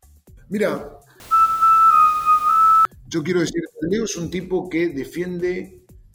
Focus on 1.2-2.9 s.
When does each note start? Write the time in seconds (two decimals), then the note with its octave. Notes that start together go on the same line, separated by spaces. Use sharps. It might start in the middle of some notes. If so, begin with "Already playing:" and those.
1.31 E6
1.61 E6
1.90 D#6
2.48 E6